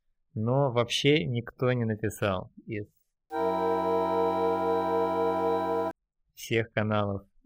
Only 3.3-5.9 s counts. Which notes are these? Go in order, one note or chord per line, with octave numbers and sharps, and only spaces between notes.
F#2 E4 A#4 G5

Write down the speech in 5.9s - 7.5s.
всех каналов,